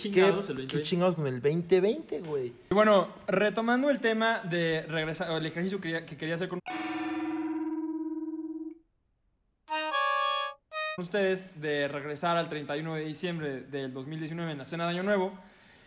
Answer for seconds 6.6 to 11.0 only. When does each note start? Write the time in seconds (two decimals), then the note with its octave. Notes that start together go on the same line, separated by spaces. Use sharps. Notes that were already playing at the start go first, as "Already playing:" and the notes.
6.68 D#4 E4 F#5
9.71 D#4 A#5
9.92 C#5 D5 G#5
10.74 D#5